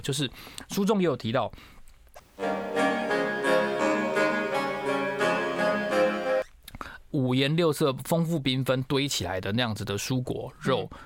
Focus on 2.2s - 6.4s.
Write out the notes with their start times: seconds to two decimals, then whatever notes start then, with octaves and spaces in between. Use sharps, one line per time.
2.39 G2 D#3 A#3 C#4
2.73 G2 D#3 A#3 C#4
3.09 C#3 F3 G#3
3.44 C#3 F3 G#3
3.80 D#2 C#3 G#3
4.15 D#2 C#3 G#3
4.49 C#3 G3 C#4
4.85 C#3 G3 C#4
5.19 F2 C#3 G#3
5.55 F2 C#3 G#3
5.90 G#2 F3 G#3 C4
6.25 G#3 C4